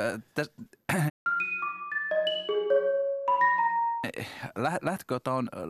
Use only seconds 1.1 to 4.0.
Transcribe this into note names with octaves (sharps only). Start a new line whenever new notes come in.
F6
D#7
D6
A6
D#5
F#7
G#4
C#5
B5
A#6
A#5